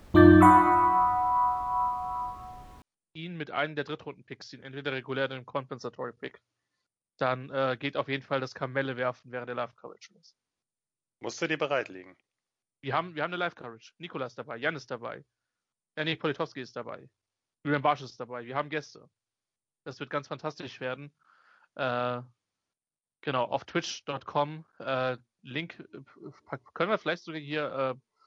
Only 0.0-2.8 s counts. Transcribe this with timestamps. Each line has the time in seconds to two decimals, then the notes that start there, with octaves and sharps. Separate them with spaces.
0.14 F#2 D#4 F4 D6 G6 A6
0.40 F#5 B5 C#6 D#6 E6